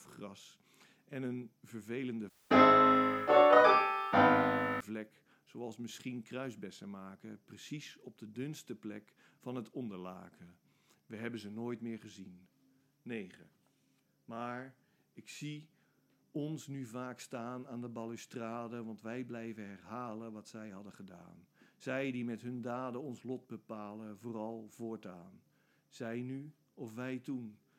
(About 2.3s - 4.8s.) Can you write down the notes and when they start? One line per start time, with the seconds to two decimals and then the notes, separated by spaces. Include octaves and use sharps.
2.50 G#1 C4 G#4 A4 E5
3.27 D4 F#4 A4 C#5
3.50 B4 D#5
3.64 G4 A4 G#5 D6
4.13 G#1 B3 F5 G5 B5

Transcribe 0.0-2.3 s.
gras. En een vervelende